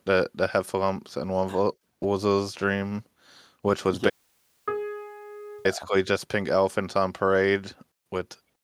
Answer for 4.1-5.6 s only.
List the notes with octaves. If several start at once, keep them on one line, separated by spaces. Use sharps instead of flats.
G#4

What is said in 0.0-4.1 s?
The the heffalumps and Woozle- Woozle's dream, which was Yeah.